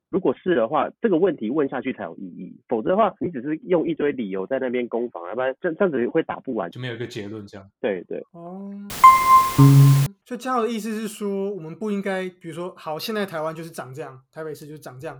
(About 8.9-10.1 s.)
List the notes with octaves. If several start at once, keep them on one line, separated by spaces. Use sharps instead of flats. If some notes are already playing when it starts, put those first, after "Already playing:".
C6
C#3